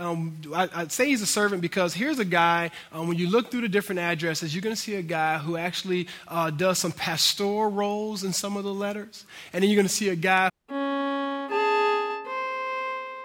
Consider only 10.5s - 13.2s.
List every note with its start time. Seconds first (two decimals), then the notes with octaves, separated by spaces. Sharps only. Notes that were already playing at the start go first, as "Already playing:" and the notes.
10.71 C#4
11.50 G#4 A5
12.27 C5